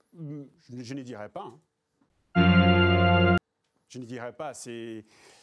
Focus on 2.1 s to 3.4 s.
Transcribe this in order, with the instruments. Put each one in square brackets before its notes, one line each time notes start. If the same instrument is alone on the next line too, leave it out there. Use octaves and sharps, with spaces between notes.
[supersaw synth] F#2 F3 F5 F6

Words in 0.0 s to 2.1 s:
Je, je n'y dirais pas. Hein.